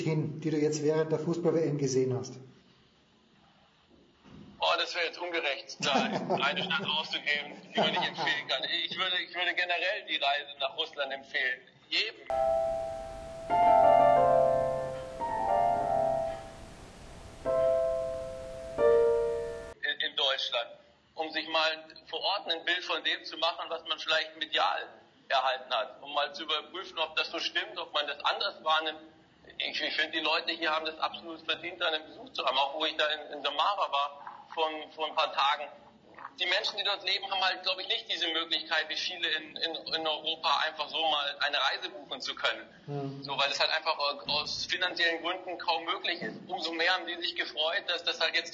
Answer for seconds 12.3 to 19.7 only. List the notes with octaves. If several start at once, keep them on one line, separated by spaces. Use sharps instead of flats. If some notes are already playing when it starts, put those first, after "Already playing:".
Already playing: E5 G5
F5 A5
A5
E5 G5
D5 F5
D5 F5
C5 E5
A#5
A5
G5
D5 F5
F5
E5 G5
C5 E5
A#4 D5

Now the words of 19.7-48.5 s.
in, in Deutschland um sich mal vor Ort ein Bild von dem zu machen, was man vielleicht medial erhalten hat, um mal zu überprüfen, ob das so stimmt, ob man das anders wahrnimmt. Ich, ich finde, die Leute hier haben das absolut verdient, einen Besuch zu haben, auch wo ich da in, in Samara war vor, vor ein paar Tagen. Die Menschen, die dort leben, haben halt, glaube ich, nicht diese Möglichkeit, wie viele in, in, in Europa einfach so mal eine Reise buchen zu können. Mhm. So, weil es halt einfach aus finanziellen Gründen kaum möglich ist. Umso mehr haben die sich gefreut, dass das halt jetzt